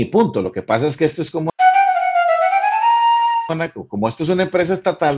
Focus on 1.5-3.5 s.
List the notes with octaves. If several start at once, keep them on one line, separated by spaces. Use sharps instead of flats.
F#5
G5
F#5
F5
F#5
F5
E5
F#5
G5
G#5
A5
A#5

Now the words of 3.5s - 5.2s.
una, como esto es una empresa estatal,